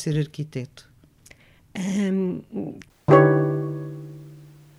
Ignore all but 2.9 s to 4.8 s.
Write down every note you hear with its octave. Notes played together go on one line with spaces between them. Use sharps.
D3 D#4 E4 G4 B4 C#5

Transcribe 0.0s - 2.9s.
ser arquiteto. Um,